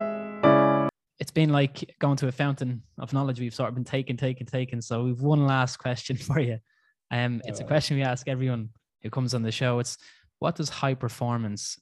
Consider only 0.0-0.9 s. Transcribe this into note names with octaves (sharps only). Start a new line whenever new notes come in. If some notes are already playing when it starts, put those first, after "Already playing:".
Already playing: G#3 E5
C#3 G#3 C#4 E4 D5